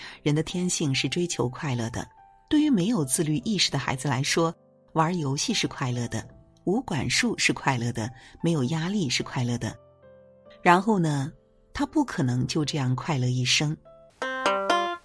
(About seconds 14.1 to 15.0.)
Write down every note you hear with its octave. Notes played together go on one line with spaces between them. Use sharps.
C4
G3
F4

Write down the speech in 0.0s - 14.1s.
人的天性是追求快乐的。对于没有自律意识的孩子来说，玩游戏是快乐的。无管束是快乐的，没有压力是快乐的。然后呢，他不可能就这样快乐一生。